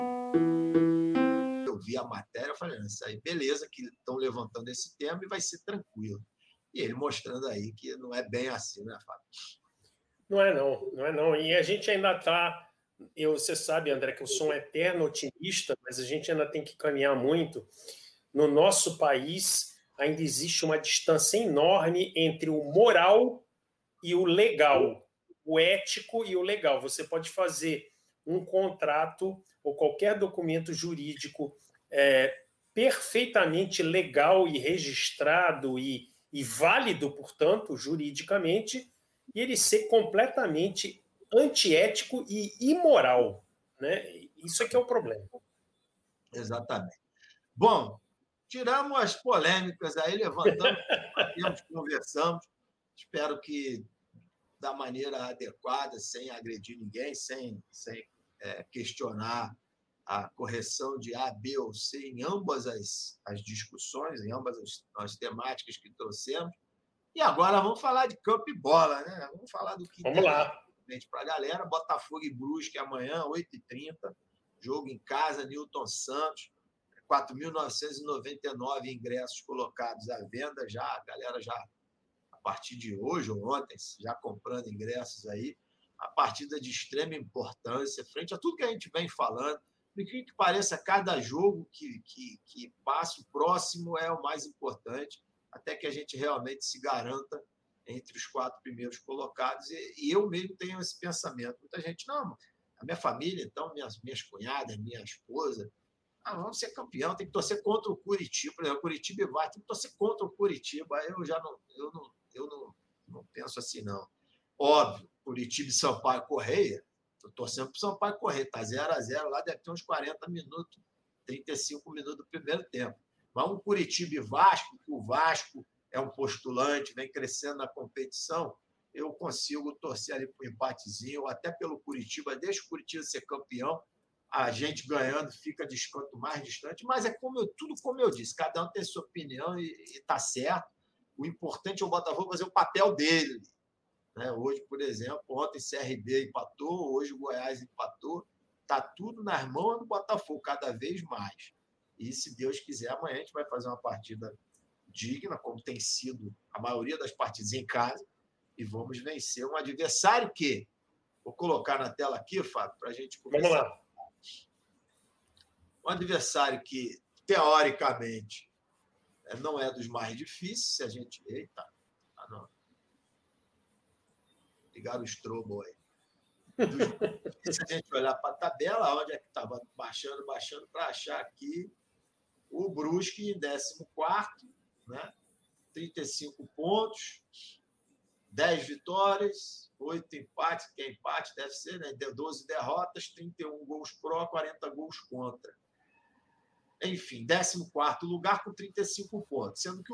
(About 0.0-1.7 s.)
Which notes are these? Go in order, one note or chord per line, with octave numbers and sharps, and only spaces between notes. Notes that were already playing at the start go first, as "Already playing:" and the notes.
Already playing: B3
E3
E3
C4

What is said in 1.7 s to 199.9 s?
eu vi a matéria, eu falei, isso aí, beleza, que estão levantando esse tema e vai ser tranquilo. E ele mostrando aí que não é bem assim, né, Fábio? Não é não, não é não. E a gente ainda está. Eu, você sabe, André, que eu sou um eterno otimista, mas a gente ainda tem que caminhar muito. No nosso país, ainda existe uma distância enorme entre o moral e o legal, o ético e o legal. Você pode fazer um contrato ou qualquer documento jurídico é, perfeitamente legal e registrado e e válido, portanto, juridicamente, e ele ser completamente antiético e imoral. Né? Isso é que é o problema. Exatamente. Bom, tiramos as polêmicas aí, levantamos, conversamos. Espero que da maneira adequada, sem agredir ninguém, sem, sem é, questionar a correção de A, B ou C em ambas as, as discussões, em ambas as, as temáticas que trouxemos. E agora vamos falar de campo e bola, né? Vamos falar do que vamos lá. para a galera. Botafogo e Brusque amanhã, 8h30. Jogo em casa, Newton Santos. 4.999 ingressos colocados à venda já, a galera já, partir de hoje ou ontem, já comprando ingressos aí. A partida de extrema importância, frente a tudo que a gente vem falando. Por que, que pareça, cada jogo que, que, que passa, o próximo é o mais importante, até que a gente realmente se garanta entre os quatro primeiros colocados. E, e eu mesmo tenho esse pensamento. Muita gente, não, a minha família, então, minhas, minhas cunhadas, minha esposa, ah, vamos ser campeão, tem que torcer contra o Curitiba. Por exemplo, Curitiba vai, tem que torcer contra o Curitiba. Eu já não, eu não, eu não, não penso assim, não. Óbvio, Curitiba e Sampaio Correia, estou torcendo para o Sampaio Correia, está 0 a 0 lá, deve ter uns 40 minutos, 35 minutos do primeiro tempo. Mas um Curitiba e Vasco, que o Vasco é um postulante, vem crescendo na competição, eu consigo torcer ali para um empatezinho, ou até pelo Curitiba, deixa o Curitiba ser campeão, a gente ganhando fica de canto mais distante, mas é como eu, tudo como eu disse, cada um tem sua opinião e está certo. O importante é o Botafogo fazer o papel dele. Né? Hoje, por exemplo, ontem CRB empatou, hoje o Goiás empatou. Está tudo nas mãos do Botafogo, cada vez mais. E se Deus quiser, amanhã a gente vai fazer uma partida digna, como tem sido a maioria das partidas em casa, e vamos vencer um adversário que. Vou colocar na tela aqui, Fábio, para a gente começar. Vamos lá um adversário que, teoricamente, não é dos mais difíceis, a gente. Eita! Ah, não. Ligaram o strobo aí. se a gente olhar para a tabela, onde é que estava baixando, baixando, para achar aqui o Brusque em 14, né? 35 pontos, 10 vitórias, 8 empates, que é empate, deve ser, né? 12 derrotas, 31 gols pró, 40 gols contra enfim, 14 lugar com 35 pontos, sendo que